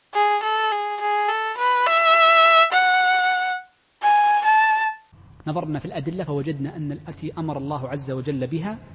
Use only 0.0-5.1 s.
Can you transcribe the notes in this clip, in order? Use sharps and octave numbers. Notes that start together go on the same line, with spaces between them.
G#4
A4
G#4
G#4
A4
B4
E5
F#5
G#5
A5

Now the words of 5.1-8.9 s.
نظرنا في الأدلة فوجدنا أن التي أمر الله عز وجل بها